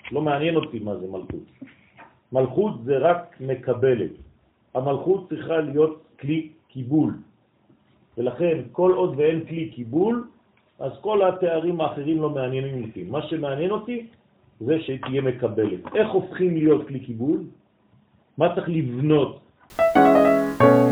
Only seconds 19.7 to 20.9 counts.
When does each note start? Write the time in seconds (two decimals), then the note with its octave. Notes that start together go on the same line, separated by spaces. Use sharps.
19.79 E5
19.95 E3 G#3 C#4 F#5
20.05 E5
20.15 D#5
20.25 E5
20.60 B2 A3 C#4 C#5